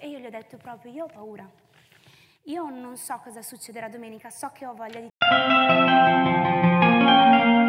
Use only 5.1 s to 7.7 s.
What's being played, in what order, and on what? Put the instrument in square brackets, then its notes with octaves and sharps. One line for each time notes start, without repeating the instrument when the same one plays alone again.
[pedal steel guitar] F5
C4 E5
C4 E5
F3 E5
C4 G5
F3
F3
F3
F3
A#3 G#5
C#4
G5
A#3
F5
A#3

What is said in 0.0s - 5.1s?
e io gli ho detto proprio, io ho paura. Io non so cosa succederà domenica, so che ho voglia di